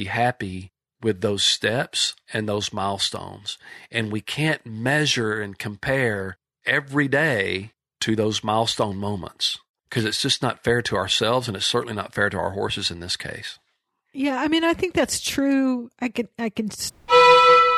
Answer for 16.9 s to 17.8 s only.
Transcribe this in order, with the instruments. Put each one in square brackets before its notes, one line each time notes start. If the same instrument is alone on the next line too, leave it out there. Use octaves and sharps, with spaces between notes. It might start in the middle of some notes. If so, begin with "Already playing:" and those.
[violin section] B4 [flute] E6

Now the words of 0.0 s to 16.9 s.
happy with those steps and those milestones. And we can't measure and compare every day to those milestone moments because it's just not fair to ourselves and it's certainly not fair to our horses in this case. Yeah, I mean, I think that's true. I can I can